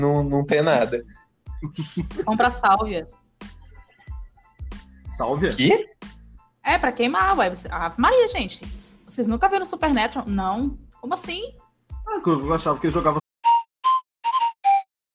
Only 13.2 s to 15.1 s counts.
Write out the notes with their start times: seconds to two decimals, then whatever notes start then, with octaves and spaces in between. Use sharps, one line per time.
13.45 A#5
13.84 C6
14.25 A#5
14.32 C6
14.40 A#5
14.65 G5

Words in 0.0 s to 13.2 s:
não, não ter nada. Compra sálvia. Salve. Que? É, pra queimar, ué. Você... Ah, Maria, gente. Vocês nunca viram Supernatural? Não. Como assim? Ah, eu achava que ele jogava